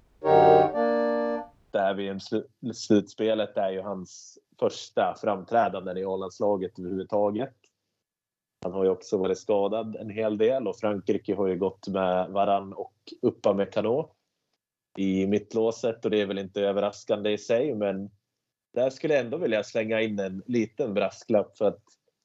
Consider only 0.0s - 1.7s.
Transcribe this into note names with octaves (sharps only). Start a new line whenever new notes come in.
F#2 D3 D#4 G4 A#4 C#5
A#3 D4 D5